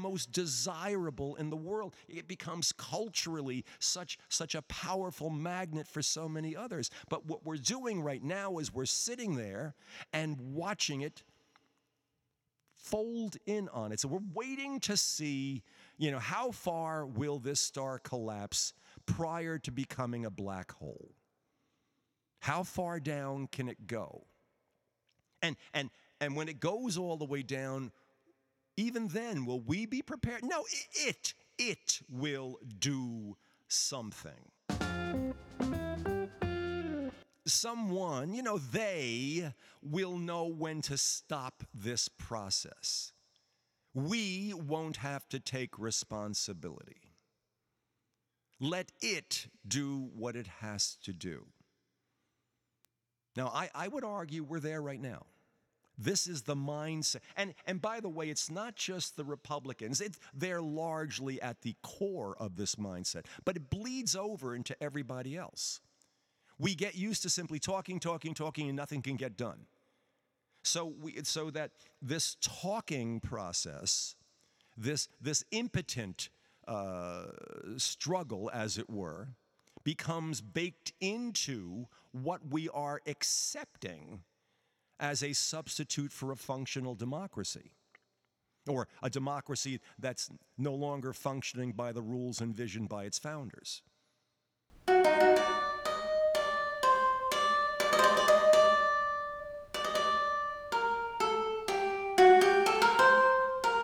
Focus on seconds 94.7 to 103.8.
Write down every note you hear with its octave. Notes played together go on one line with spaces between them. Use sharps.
F#4
D#4
F#4
D5
D#5
D5
C5
D5
D5
D#5
C5
D5
D5
D#5
D5
D5
D#5
D5
A#4
A4
G4
F#4
G4
A4
A#4
C5
A#4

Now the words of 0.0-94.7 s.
most desirable in the world. It becomes culture naturally such, such a powerful magnet for so many others. But what we're doing right now is we're sitting there and watching it fold in on it. So we're waiting to see, you know, how far will this star collapse prior to becoming a black hole? How far down can it go? And and and when it goes all the way down, even then will we be prepared? No, it it will do something. Someone, you know, they will know when to stop this process. We won't have to take responsibility. Let it do what it has to do. Now, I, I would argue we're there right now. This is the mindset. And, and by the way, it's not just the Republicans, they're largely at the core of this mindset, but it bleeds over into everybody else. We get used to simply talking, talking, talking, and nothing can get done. So, we, so that this talking process, this, this impotent uh, struggle, as it were, becomes baked into what we are accepting as a substitute for a functional democracy or a democracy that's no longer functioning by the rules envisioned by its founders.